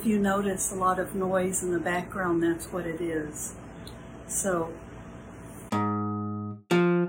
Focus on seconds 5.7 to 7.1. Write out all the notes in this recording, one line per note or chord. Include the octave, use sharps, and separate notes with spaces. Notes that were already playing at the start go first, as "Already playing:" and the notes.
G#2
F3